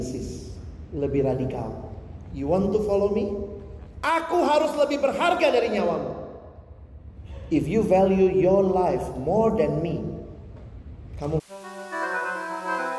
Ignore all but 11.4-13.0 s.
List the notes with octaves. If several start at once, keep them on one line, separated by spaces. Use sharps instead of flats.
G3
F#4
F#4
E4 D5
F#3 C5
B4
F#3 C5
E4
F#3
E4 C5
C4 B4